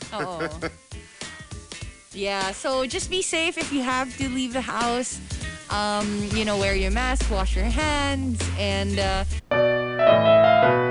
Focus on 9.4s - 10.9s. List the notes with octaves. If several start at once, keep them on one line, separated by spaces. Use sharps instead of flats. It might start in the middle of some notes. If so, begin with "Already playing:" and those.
B2 D5
E5
A2 E3 D#5
E5
F5
B2 B4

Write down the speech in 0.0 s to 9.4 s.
Oo. yeah, so just be safe if you have to leave the house. Um, you know, wear your mask, wash your hands, and uh,